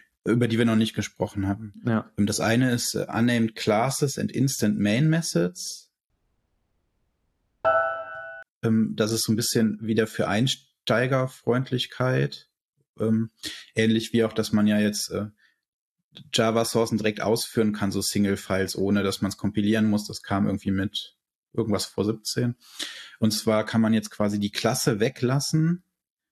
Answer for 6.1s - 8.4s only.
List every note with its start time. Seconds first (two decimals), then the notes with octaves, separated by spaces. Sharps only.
7.65 E5 G5 E6 F#6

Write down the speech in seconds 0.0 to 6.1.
über die wir noch nicht gesprochen haben. Ja. Ähm, das eine ist uh, Unnamed Classes and Instant Main Methods.